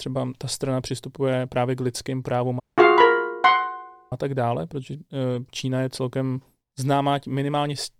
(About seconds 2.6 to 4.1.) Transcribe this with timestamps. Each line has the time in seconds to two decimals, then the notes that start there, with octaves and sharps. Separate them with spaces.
2.78 F4 F#4 G#4 F5
2.98 A#4 B5
3.44 F#5 C6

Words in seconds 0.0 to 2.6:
třeba ta strana přistupuje právě k lidským právům